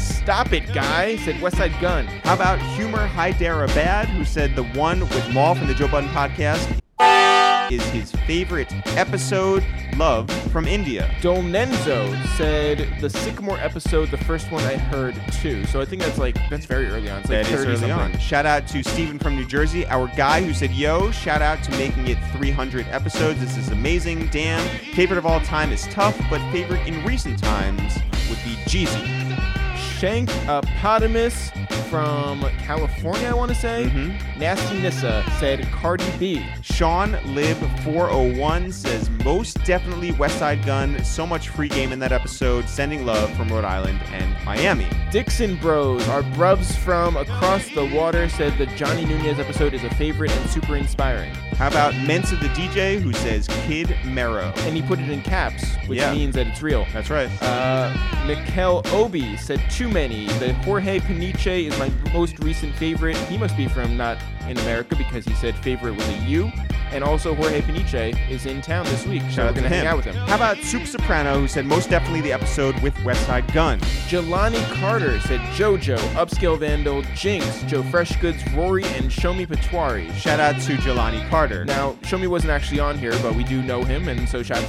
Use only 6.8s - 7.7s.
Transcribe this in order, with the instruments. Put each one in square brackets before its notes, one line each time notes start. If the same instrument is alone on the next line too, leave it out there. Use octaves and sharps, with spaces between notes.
[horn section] G3 B3 G4 [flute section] A5